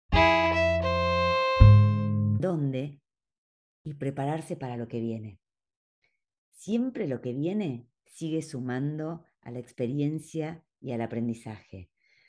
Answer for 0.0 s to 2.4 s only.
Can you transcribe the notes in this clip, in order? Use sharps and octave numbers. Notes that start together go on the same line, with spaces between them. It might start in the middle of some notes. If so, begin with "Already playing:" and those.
F2 E4 G#4
E5
C5
G#2 D3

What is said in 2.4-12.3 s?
dónde y prepararse para lo que viene. Siempre lo que viene sigue sumando a la experiencia y al aprendizaje.